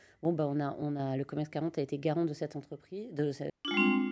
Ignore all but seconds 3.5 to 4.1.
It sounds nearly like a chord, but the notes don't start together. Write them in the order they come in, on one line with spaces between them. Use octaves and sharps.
D4 F4 G#3 G3 C4